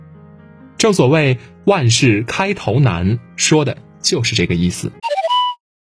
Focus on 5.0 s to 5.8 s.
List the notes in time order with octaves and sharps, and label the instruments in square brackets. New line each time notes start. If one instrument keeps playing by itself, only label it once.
[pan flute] A#5
D5
G5
E5
B5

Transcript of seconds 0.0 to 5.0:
正所谓万事开头难，说的就是这个意思。